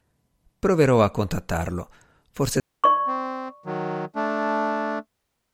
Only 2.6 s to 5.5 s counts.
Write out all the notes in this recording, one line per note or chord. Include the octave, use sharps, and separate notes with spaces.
D5 C#6
C4
D#3 F#3
A3 D4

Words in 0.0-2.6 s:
Proverò a contattarlo. Forse